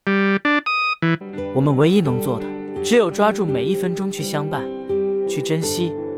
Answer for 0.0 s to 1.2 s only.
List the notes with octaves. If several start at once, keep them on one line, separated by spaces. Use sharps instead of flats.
G3
D4
D#6
E3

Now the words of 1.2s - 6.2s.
我们唯一能做的，只有抓住每一分钟去相伴，去珍惜，